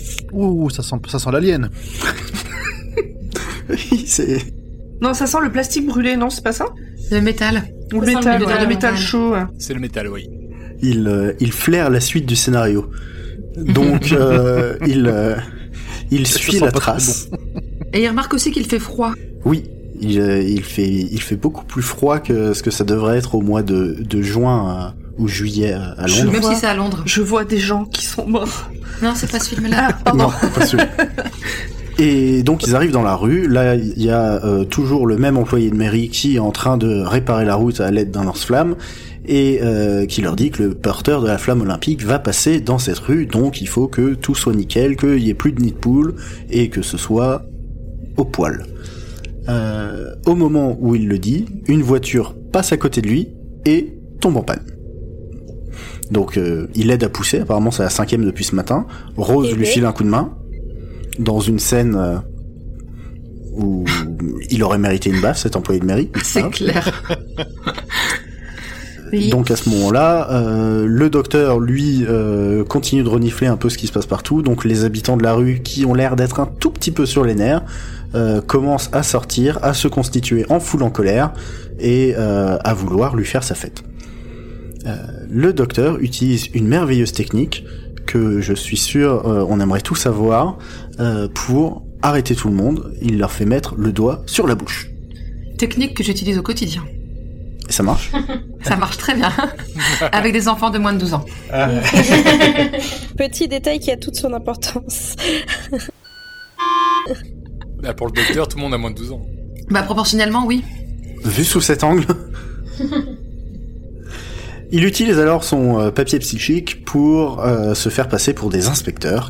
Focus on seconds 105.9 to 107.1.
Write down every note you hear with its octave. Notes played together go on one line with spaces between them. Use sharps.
F#6
E4 F4 C6 D6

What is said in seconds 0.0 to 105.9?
Ouh, ça sent, ça sent l'alien. c'est Non, ça sent le plastique brûlé, non, c'est pas ça? Le métal. Ou le métal, le ouais, métal, le métal ouais. chaud. C'est le métal, oui. Il, euh, il flaire la suite du scénario. Donc euh, il euh, il suit la trace. Et il remarque aussi qu'il fait froid. Oui, il, euh, il fait il fait beaucoup plus froid que ce que ça devrait être au mois de, de juin ou juillet à, à Je Londres. Même vois. si c'est à Londres. Je vois des gens qui sont morts. Non, c'est pas ce film-là. Non, pas celui. Et donc ils arrivent dans la rue. Là, il y a euh, toujours le même employé de mairie qui est en train de réparer la route à l'aide d'un lance-flamme et euh, qui leur dit que le porteur de la flamme olympique va passer dans cette rue. Donc il faut que tout soit nickel, qu'il y ait plus de nid de poule et que ce soit au poil. Euh, au moment où il le dit, une voiture passe à côté de lui et tombe en panne. Donc euh, il aide à pousser, apparemment c'est la cinquième depuis ce matin. Rose lui file un coup de main dans une scène où il aurait mérité une baffe cet employé de mairie. C'est clair. Oui. Donc à ce moment-là, euh, le docteur lui euh, continue de renifler un peu ce qui se passe partout. Donc les habitants de la rue qui ont l'air d'être un tout petit peu sur les nerfs euh, commencent à sortir, à se constituer en foule en colère et euh, à vouloir lui faire sa fête. Euh, le docteur utilise une merveilleuse technique que je suis sûr euh, on aimerait tous savoir euh, pour arrêter tout le monde. Il leur fait mettre le doigt sur la bouche. Technique que j'utilise au quotidien. Et ça marche Ça marche très bien. Avec des enfants de moins de 12 ans. Petit détail qui a toute son importance.